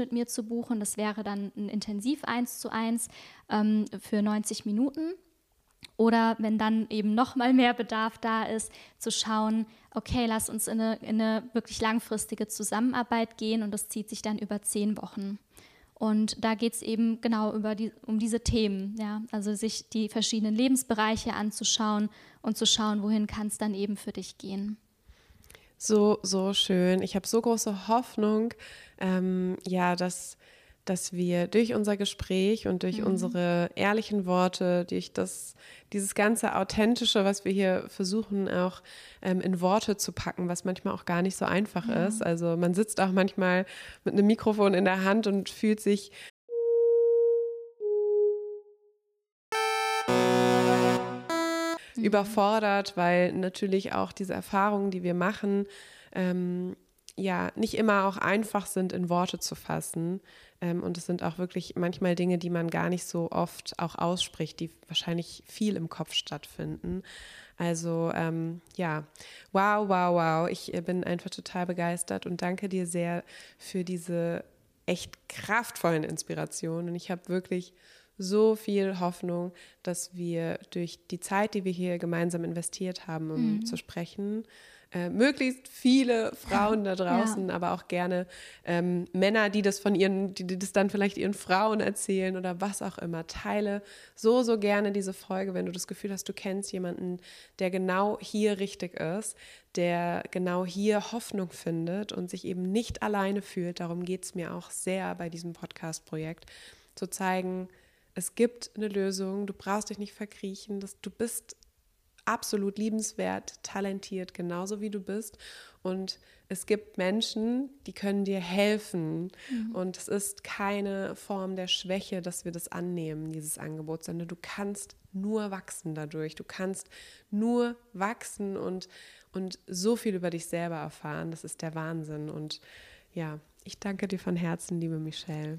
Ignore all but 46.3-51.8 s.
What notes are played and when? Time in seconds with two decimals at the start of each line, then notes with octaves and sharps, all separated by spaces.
46.52 A#4
47.82 G#4
49.52 A4 G5
50.08 B2 F#3 B3
51.30 E4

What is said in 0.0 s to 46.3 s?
mit mir zu buchen. Das wäre dann ein Intensiv 1 zu 1 ähm, für 90 Minuten. Oder wenn dann eben noch mal mehr Bedarf da ist, zu schauen, okay, lass uns in eine, in eine wirklich langfristige Zusammenarbeit gehen und das zieht sich dann über zehn Wochen. Und da geht es eben genau die, um diese Themen, ja, also sich die verschiedenen Lebensbereiche anzuschauen und zu schauen, wohin kann es dann eben für dich gehen. So, so schön. Ich habe so große Hoffnung, ähm, ja, dass dass wir durch unser Gespräch und durch mhm. unsere ehrlichen Worte, durch das, dieses ganze Authentische, was wir hier versuchen, auch ähm, in Worte zu packen, was manchmal auch gar nicht so einfach ja. ist. Also man sitzt auch manchmal mit einem Mikrofon in der Hand und fühlt sich